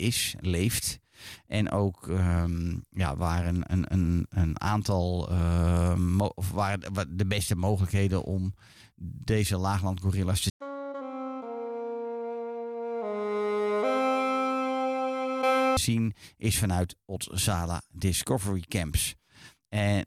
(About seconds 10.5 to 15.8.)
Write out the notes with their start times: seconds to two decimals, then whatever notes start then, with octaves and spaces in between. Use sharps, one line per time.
10.61 C#4
10.94 C#4
11.01 C4
11.42 A#3
13.02 G#3
13.83 C4
15.43 C4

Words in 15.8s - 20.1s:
zien, is vanuit Otzala Discovery Camps. En